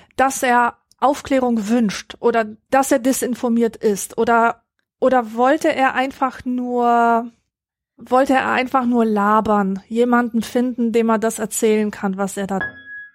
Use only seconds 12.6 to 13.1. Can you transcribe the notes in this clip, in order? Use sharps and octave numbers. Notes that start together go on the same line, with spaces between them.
G#6